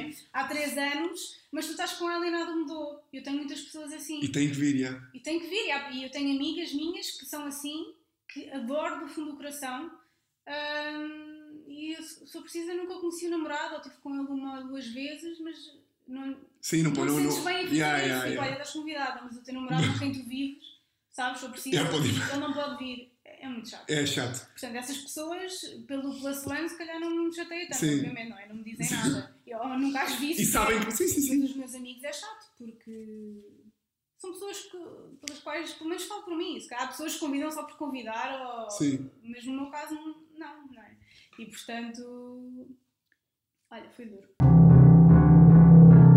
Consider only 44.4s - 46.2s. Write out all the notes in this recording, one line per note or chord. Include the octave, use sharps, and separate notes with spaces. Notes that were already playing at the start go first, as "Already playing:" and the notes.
Already playing: D2 C3 E3
D2 C3 E3
D2 C3 E3
D2 C3 E3
E3 A#3 E4 A4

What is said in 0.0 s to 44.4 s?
é? Há três anos, mas tu estás com ela e nada mudou. Eu tenho muitas pessoas assim. E tem que vir, já. E tem que vir, há- e eu tenho amigas minhas que são assim, que adoro do fundo do coração. hum, e eu, preciso, eu nunca conheci o namorado, ou estive com ele uma ou duas vezes, mas não, Sim, não não, pode. Não, sentes não. bem a Yeah, isso. yeah, Tipo, yeah. olha, estás convidada, mas o teu namorado com quem tu vives, sabes, se for preciso, Yeah, pode ir. ele não pode vir. É, é muito chato. É chato. Portanto, essas pessoas, pelo plus one, se calhar não me chateia tanto, Sim. obviamente, não é? Não me dizem nada. Eu nunca as vi. E sabem que. Sim, sim, sim. Mas os meus amigos é chato, porque são pessoas que, pelas quais, pelo menos falo por mim, se calhar há pessoas que convidam só por convidar, ou Sim. mesmo no meu caso, não, não, é? E portanto, olha, foi duro.